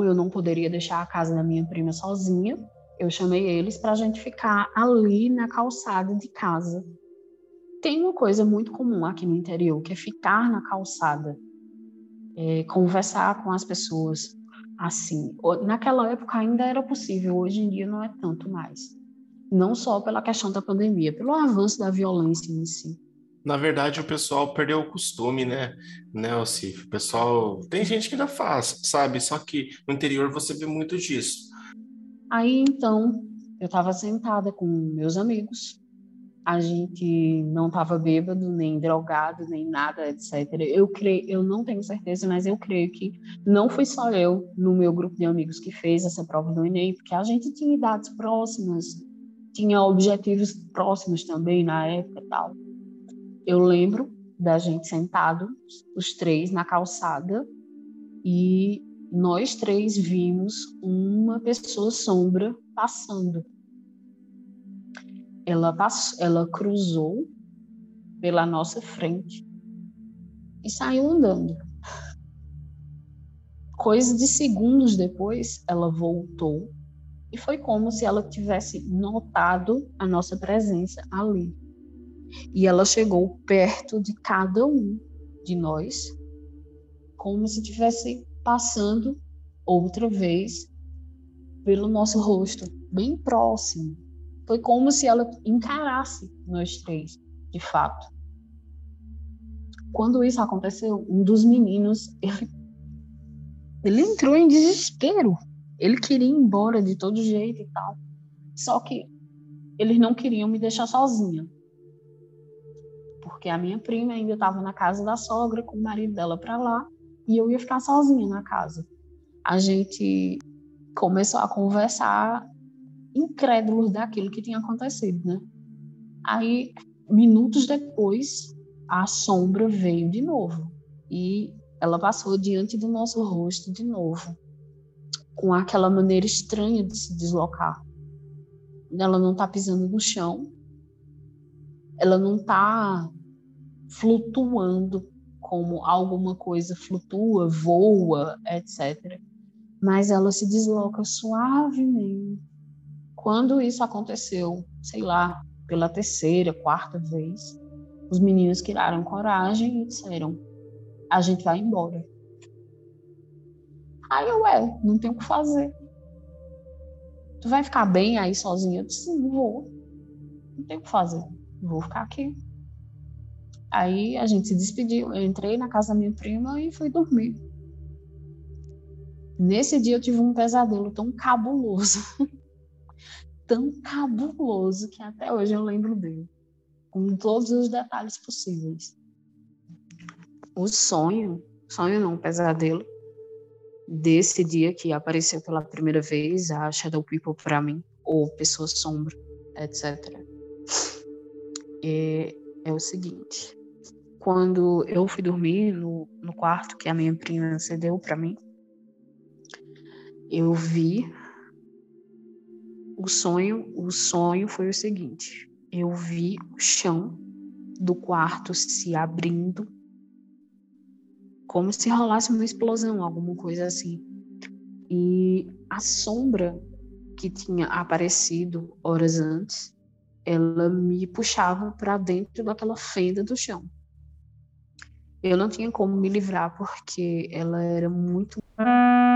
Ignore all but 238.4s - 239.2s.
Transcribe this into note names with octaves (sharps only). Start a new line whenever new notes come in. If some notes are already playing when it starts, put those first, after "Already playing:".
A3
B3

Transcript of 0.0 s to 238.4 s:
eu não poderia deixar a casa da minha prima sozinha, eu chamei eles para a gente ficar ali na calçada de casa. Tem uma coisa muito comum aqui no interior, que é ficar na calçada, é, conversar com as pessoas assim. Naquela época ainda era possível, hoje em dia não é tanto mais. Não só pela questão da pandemia, pelo avanço da violência em si na verdade, o pessoal perdeu o costume, né, né, Ocif? O pessoal. Tem gente que ainda faz, sabe? Só que no interior você vê muito disso. Aí então, eu estava sentada com meus amigos. A gente não estava bêbado, nem drogado, nem nada, etc. Eu creio, eu não tenho certeza, mas eu creio que não fui só eu no meu grupo de amigos que fez essa prova do Enem, porque a gente tinha idades próximas, tinha objetivos próximos também na época e tal. Eu lembro da gente sentado, os três na calçada, e nós três vimos uma pessoa sombra passando. Ela, passou, ela cruzou pela nossa frente e saiu andando. Coisa de segundos depois, ela voltou e foi como se ela tivesse notado a nossa presença ali. E ela chegou perto de cada um de nós, como se estivesse passando outra vez pelo nosso rosto, bem próximo. Foi como se ela encarasse nós três, de fato. Quando isso aconteceu, um dos meninos, ele, ele entrou em desespero. Ele queria ir embora de todo jeito e tal. Só que eles não queriam me deixar sozinha porque a minha prima ainda estava na casa da sogra com o marido dela para lá e eu ia ficar sozinha na casa. A gente começou a conversar incrédulos daquilo que tinha acontecido, né? Aí, minutos depois, a sombra veio de novo e ela passou diante do nosso rosto de novo, com aquela maneira estranha de se deslocar. Ela não está pisando no chão, ela não está flutuando como alguma coisa flutua, voa, etc. mas ela se desloca suavemente. Quando isso aconteceu, sei lá, pela terceira, quarta vez, os meninos criaram coragem e disseram: a gente vai embora. Aí eu, é, não tem o que fazer. Tu vai ficar bem aí sozinha? Eu disse, não vou. Não tem o que fazer. Vou ficar aqui. Aí a gente se despediu. Eu entrei na casa da minha prima e fui dormir. Nesse dia eu tive um pesadelo tão cabuloso. tão cabuloso que até hoje eu lembro dele. Com todos os detalhes possíveis. O sonho, sonho não, pesadelo, desse dia que apareceu pela primeira vez a Shadow People para mim, ou Pessoa Sombra, etc. É, é o seguinte: quando eu fui dormir no, no quarto que a minha prima cedeu para mim, eu vi o sonho. O sonho foi o seguinte: eu vi o chão do quarto se abrindo como se rolasse uma explosão, alguma coisa assim. E a sombra que tinha aparecido horas antes, ela me puxava para dentro daquela fenda do chão. Eu não tinha como me livrar porque ela era muito,